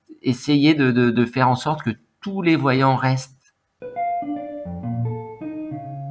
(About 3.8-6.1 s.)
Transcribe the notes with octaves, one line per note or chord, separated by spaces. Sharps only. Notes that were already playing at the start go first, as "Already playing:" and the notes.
B4
F5
D4
D5
F2
A#2
A4
D#4
C#3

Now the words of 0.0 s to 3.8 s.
essayer de, faire en sorte que tous les voyants restent